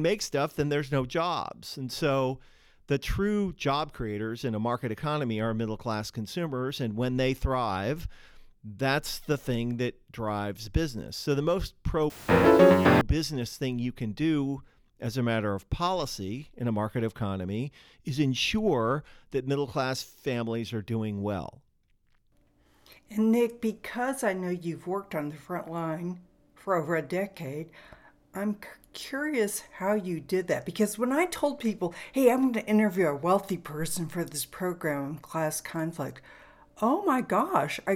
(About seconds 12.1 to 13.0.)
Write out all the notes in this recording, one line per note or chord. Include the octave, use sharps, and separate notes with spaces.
A1 F2 A#4 B4
C#4 E4 F4 A4 B4
F3 F#3 C#4 G#4 C#5
F#2
F2 A2 C3 B3 D4 E4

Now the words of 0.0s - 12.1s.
makes stuff, then there's no jobs. And so the true job creators in a market economy are middle class consumers. And when they thrive, that's the thing that drives business. So the most pro